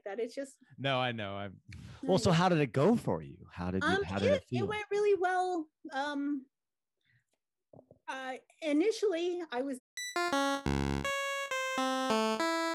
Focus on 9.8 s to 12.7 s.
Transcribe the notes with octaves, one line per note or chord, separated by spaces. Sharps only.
B6
F4
C#4
C#2
C#5
C5
C4
A3
E4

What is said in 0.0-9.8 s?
that. It's just No, I know. I'm. Well, so how did it go for you? How did you, um, how did it, it feel? it went really well. Um, uh, initially, I was